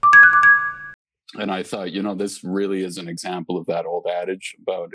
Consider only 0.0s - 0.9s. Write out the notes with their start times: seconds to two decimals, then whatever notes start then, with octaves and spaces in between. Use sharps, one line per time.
0.03 D6
0.13 G#6
0.23 F#6
0.33 D6
0.43 G#6